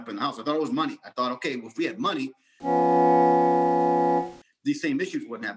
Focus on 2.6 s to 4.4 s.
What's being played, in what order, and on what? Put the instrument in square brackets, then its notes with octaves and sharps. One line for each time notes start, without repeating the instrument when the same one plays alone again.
[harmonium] F3 B3 C#4